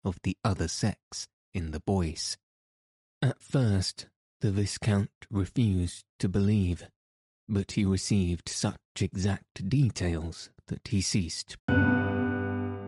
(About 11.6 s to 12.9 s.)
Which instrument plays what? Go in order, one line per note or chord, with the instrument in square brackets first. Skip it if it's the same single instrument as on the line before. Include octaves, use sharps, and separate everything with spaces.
[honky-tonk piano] G2 B3 F#6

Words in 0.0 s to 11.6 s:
of the other sex in the Bois. At first, the Viscount refused to believe, but he received such exact details that he ceased